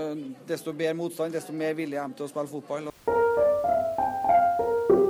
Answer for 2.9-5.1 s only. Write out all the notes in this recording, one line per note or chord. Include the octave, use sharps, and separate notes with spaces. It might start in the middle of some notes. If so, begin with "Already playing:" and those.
A#4
D5
F5
E5
G5
G5
F5
A#4
G4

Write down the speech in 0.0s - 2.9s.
desto bedre motstand, desto mer vilje er de til å spille fotball.